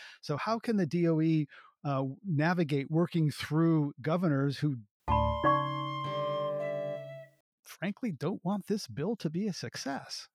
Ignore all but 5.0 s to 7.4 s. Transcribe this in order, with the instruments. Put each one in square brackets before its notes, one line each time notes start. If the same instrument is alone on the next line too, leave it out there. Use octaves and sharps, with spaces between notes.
[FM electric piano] D2 A2 [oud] D4 [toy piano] A5 B5 [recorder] C6
[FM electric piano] C#3 [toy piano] D#4 D5 C#6
[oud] D3 G3
[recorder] E5